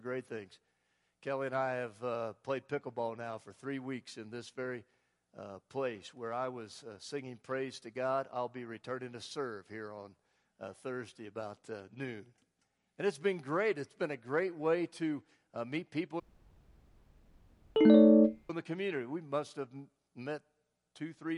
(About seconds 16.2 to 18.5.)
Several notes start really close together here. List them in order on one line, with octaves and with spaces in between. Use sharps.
A4 D#4 A3 D5 C#5